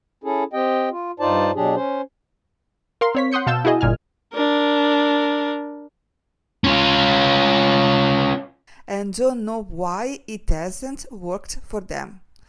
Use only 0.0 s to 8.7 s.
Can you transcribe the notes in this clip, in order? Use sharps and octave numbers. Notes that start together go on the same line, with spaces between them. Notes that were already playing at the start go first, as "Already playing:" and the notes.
C#4 E4 G#4 A4
C4 G4 D#5 G5
F4
G2 D#4 F4 C5 D5 A5
B2 F#3 D4 G4 G#4
C#4 C5
A#4 F5 C6
C4 C#5 B6
F#5 C6 D#6 G6 C#7
B2 F5 A5 E6 G6 E7
E4 F#4 G#4 D#5
G1 A#2 G#5 F6
D4 A#4
C#4 F4